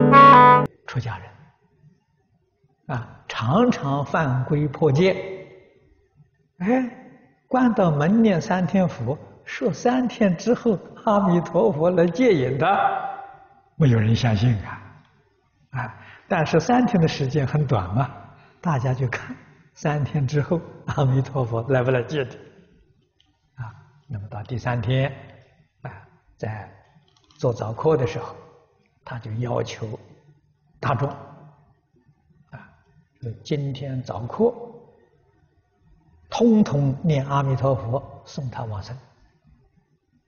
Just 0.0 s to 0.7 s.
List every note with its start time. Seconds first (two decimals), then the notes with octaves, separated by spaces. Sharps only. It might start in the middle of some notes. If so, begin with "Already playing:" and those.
Already playing: D3 G#3 B3
0.12 C#4
0.33 B3